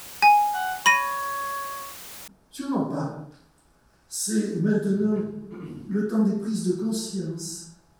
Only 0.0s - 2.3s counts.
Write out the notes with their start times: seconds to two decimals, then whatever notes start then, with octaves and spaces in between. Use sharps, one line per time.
0.22 G#5
0.54 F#5
0.86 C#5 B5 A#6 D#7